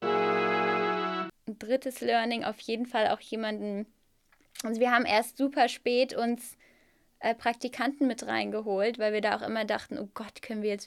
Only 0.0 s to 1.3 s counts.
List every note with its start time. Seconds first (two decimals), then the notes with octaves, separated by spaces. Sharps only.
0.02 A#2 F#3 E4 G#4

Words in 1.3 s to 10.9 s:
ein drittes Learning auf jeden Fall auch jemanden. Also wir haben erst super spät uns äh, Praktikanten mit reingeholt, weil wir da auch immer dachten, oh Gott, können wir jetzt